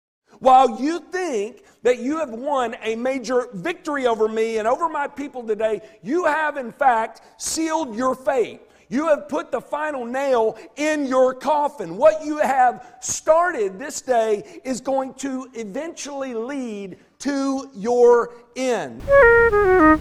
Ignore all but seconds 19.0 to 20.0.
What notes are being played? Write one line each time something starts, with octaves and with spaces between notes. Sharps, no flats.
C#5
A#4
G#4
F#4
D#4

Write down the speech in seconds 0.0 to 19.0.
While you think that you have won a major victory over me and over my people today, you have in fact sealed your fate. You have put the final nail in your coffin. What you have started this day is going to eventually lead to your end.